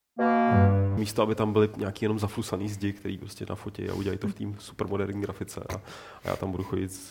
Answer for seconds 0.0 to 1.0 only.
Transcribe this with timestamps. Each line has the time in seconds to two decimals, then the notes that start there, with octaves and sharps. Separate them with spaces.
0.19 B2 A#3
0.48 G2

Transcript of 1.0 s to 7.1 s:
místo, aby tam byly nějaký jenom zaflusaný zdi, který prostě na fotě a udělají to v tým supermoderní grafice a, a, já tam budu chodit